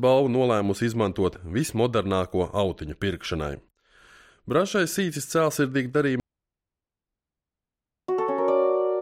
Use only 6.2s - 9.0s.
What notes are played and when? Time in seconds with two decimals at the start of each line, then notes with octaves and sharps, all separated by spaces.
8.08 F#4
8.18 A4
8.28 C#4
8.38 A#4
8.48 D5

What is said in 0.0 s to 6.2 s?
balvu nolēmusi izmantot vismodernāko autiņu pirkšanai. Brašais sīcis cēlsirdīgi darīja